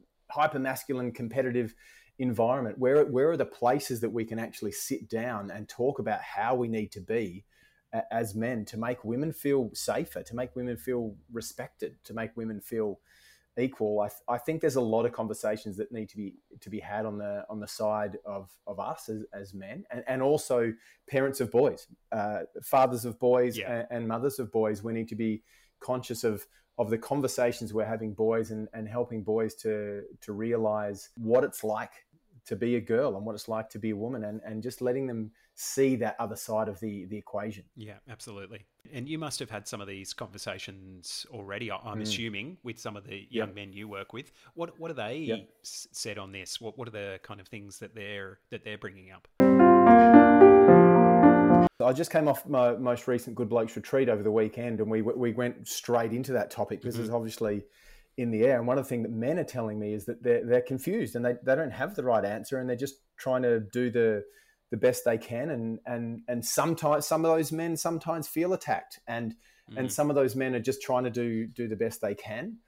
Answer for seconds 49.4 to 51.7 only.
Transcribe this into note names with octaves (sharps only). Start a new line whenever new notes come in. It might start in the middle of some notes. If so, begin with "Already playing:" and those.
Already playing: G3 C4
F4
A#3
D4
G4
F3
A#3
D4
F3